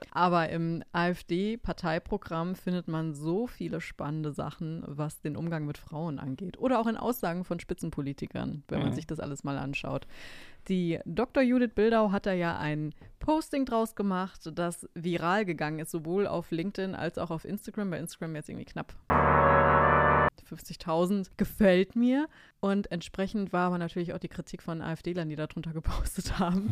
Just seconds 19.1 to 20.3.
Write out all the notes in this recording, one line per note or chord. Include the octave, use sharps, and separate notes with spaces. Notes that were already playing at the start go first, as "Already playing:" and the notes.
Already playing: D#2 D3 F#3 B3
C#5
D5